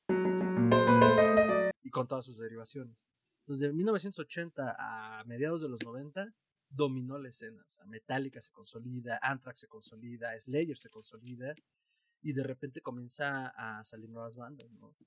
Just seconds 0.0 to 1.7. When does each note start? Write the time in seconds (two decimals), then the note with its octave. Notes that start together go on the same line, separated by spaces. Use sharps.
0.09 F#3
0.25 F#3
0.41 F#3
0.56 A#2
0.71 F#3 C5
0.87 A#2 B4
1.01 A3 C5
1.17 A3 D#5
1.33 A3 D#5
1.48 F#3 D5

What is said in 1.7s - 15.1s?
y con todas sus derivaciones. Desde 1980 a mediados de los 90 dominó la escena, o sea, Metallica se consolida, Anthrax se consolida, Slayer se consolida y de repente comienza a salir nuevas bandas, ¿no?